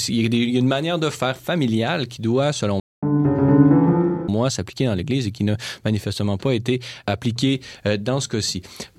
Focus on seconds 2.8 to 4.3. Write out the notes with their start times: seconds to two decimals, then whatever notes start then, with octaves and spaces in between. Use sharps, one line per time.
3.02 D3
3.25 C#3
3.38 C#3
3.48 D3
3.71 E3
3.87 F3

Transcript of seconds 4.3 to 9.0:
moi, s'appliquer dans l'Église et qui n'a manifestement pas été appliquée euh, dans ce cas-ci.